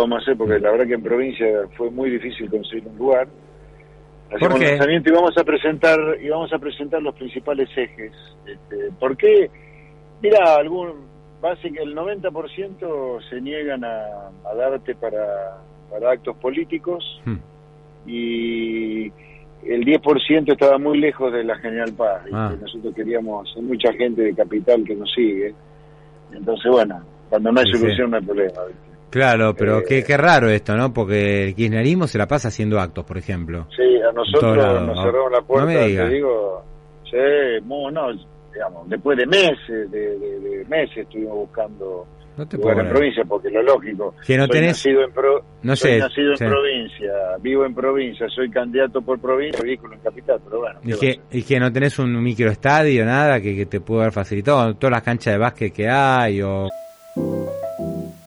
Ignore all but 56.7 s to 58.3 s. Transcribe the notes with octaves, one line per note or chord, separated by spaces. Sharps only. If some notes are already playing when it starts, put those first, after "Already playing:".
Already playing: E5
G2 E3 G3 A#3 C5
C5
C#5
E5
F2 E3 G3 A#3 E5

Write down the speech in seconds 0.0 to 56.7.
vamos a hacer porque la verdad que en provincia fue muy difícil conseguir un lugar. Hacemos el lanzamiento y vamos a presentar y vamos a presentar los principales ejes. Este, ¿Por qué? Mira, algún básicamente el 90% se niegan a, a darte para, para actos políticos Hmm. y el 10% estaba muy lejos de la General Paz. Ah. Nosotros queríamos, hay mucha gente de Capital que nos sigue. Entonces, bueno, cuando no hay Sí, sí. solución no hay problema. ¿viste? Claro, pero Eh, qué, qué raro esto, ¿no? Porque el kirchnerismo se la pasa haciendo actos, por ejemplo. Sí, a nosotros lados. nos cerraron la puerta, No me digas. te digo, sí, no, digamos, después de meses, de, de- de meses estuvimos buscando No te lugar puedo en provincia, porque lo lógico, Que no soy tenés- nacido en pro- No soy sé, nacido en sí. provincia, vivo en provincia, soy candidato por provincia, vehículo en capital, pero bueno. ¿qué Y que, y que no tenés un microestadio, nada, que, que te pudo haber facilitado. Todas las canchas de básquet que hay, o